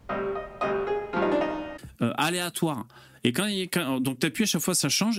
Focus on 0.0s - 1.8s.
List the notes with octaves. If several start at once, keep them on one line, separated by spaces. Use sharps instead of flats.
D2 C3 G3 D#5
D#5
D2 C3 G3 D#5
G#4
G2 F3 F4
D#4
D4
D#4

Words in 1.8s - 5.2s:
euh, aléatoire. Et quand, il, quand donc t'appuies à chaque fois, ça change.